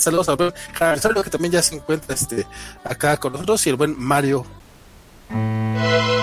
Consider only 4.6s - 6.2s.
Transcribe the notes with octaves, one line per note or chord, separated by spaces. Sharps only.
A2
B4 E5 C6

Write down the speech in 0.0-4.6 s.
Saludos a Javier que también ya se encuentra este, acá con nosotros y el buen Mario